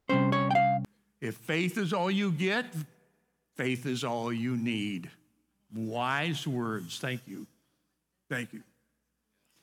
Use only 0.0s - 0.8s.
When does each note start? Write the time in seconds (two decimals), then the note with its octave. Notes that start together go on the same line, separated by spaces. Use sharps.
0.09 C3 G3 C#4 C5
0.32 C#5
0.51 G5
0.55 F5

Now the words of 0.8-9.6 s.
If faith is all you get, faith is all you need. Wise words. Thank you. Thank you.